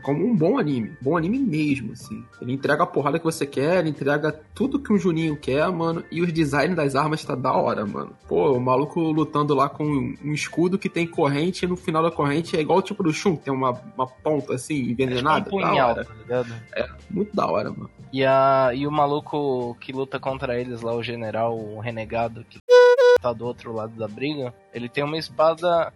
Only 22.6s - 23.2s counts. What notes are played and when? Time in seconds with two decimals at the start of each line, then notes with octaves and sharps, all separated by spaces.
22.69 B4
22.97 C#5
23.01 B4